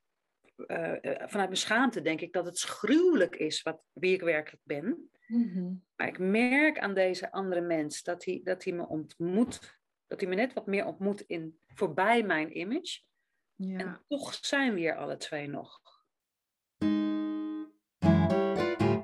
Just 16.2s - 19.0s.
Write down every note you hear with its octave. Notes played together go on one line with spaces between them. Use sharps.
G#3 D#4
F#2 E3 G#3 E4
G3 G4 C#5
F4 B4 D5 F#5
D2 A2 G3 F4 G4 G#5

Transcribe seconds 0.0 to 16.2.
uh, vanuit mijn schaamte denk ik dat het gruwelijk is wat, wie ik werkelijk ben. Mhm. Maar ik merk aan deze andere mens dat hij, dat hij me ontmoet, dat hij me net wat meer ontmoet in, voorbij mijn image. Ja. En toch zijn we hier alle twee nog.